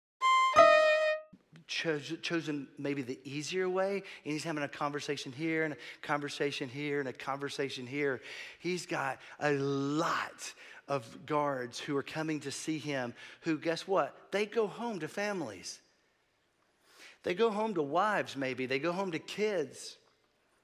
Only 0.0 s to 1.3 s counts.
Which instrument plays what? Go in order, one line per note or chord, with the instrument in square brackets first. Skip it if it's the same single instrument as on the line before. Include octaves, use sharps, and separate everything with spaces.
[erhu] C6
[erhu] D#5 [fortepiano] E5 D#6